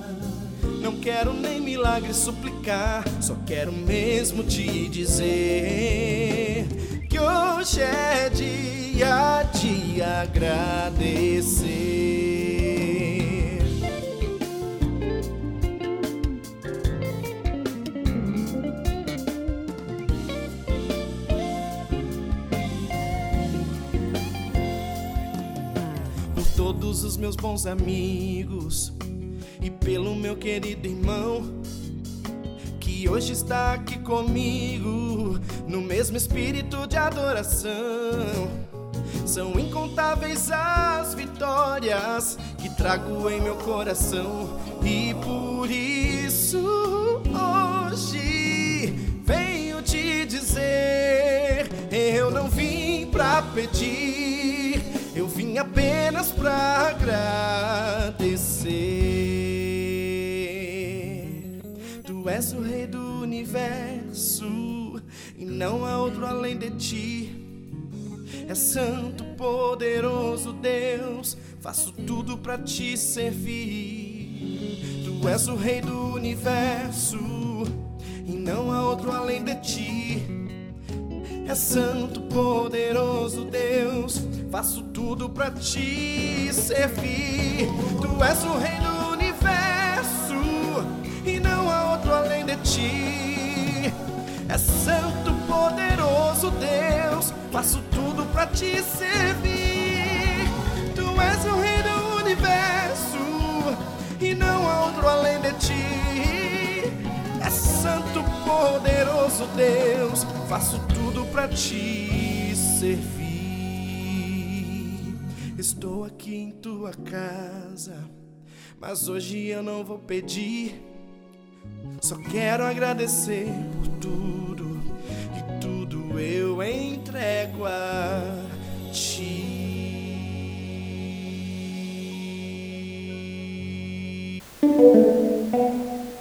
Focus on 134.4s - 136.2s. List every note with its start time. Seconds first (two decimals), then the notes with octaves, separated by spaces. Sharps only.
134.63 D4
134.79 B3
134.94 A3
135.53 B3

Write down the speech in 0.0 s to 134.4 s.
Não quero nem milagre suplicar, só quero mesmo te dizer hoje é dia de agradecer. Por todos os meus bons amigos e pelo meu querido irmão hoje está aqui comigo no mesmo espírito de adoração. São incontáveis as vitórias que trago em meu coração e por isso hoje venho te dizer: eu não vim pra pedir, eu vim apenas pra agradecer. Tu és o rei universo e não há outro além de ti. É santo, poderoso Deus, faço tudo para te servir. Tu és o rei do universo e não há outro além de ti. É santo, poderoso Deus, faço tudo pra te servir. Tu és o rei do outro além de ti. É santo, poderoso Deus, faço tudo pra te servir. Tu és o rei do universo e não há outro além de ti. É santo, poderoso Deus, faço tudo pra te servir. Estou aqui em tua casa, mas hoje eu não vou pedir. Só quero agradecer por tudo e tudo eu entrego a ti.